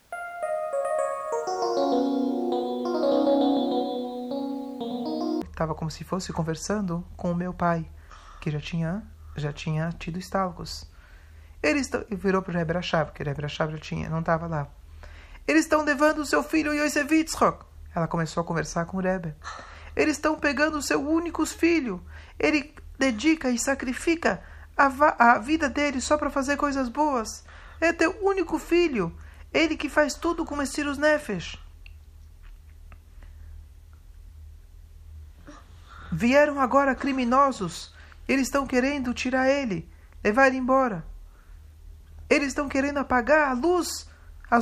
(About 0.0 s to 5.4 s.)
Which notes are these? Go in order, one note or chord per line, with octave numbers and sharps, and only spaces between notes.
F5
D#5
C#5
D#5
C#5
A#4
F#4
F4
C#4
B3
B3
F4
D#4
C#4
B3
C#4
B3
B3
B3
C#4
A#3
B3
D#4
F4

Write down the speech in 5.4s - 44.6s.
e estava como se fosse conversando com o meu pai, que já tinha, já tinha tido estalcos. Ele virou para Rashab, porque o Rebbe Rashab já tinha, não estava lá. Eles estão levando o seu filho Yosef Yitzchok. Ela começou a conversar com o Rebbe. Eles estão pegando o seu único filho. Ele dedica e sacrifica a, a vida dele só para fazer coisas boas. É teu único filho. Ele que faz tudo com Messiros Nefesh. Vieram agora criminosos. Eles estão querendo tirar ele, levar ele embora. Eles estão querendo apagar a luz a